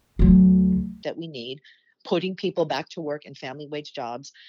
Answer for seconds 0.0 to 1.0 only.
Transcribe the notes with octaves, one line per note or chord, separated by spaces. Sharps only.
D2 F#3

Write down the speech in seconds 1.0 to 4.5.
that we need, putting people back to work in family wage jobs,